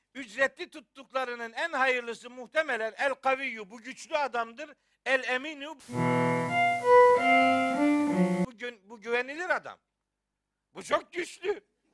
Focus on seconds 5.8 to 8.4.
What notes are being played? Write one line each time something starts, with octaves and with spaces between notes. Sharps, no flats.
B2 E3
F5
B4
C4 F5
D4
F3 F#3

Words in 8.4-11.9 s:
bu, bu güvenilir adam. Bu çok güçlü.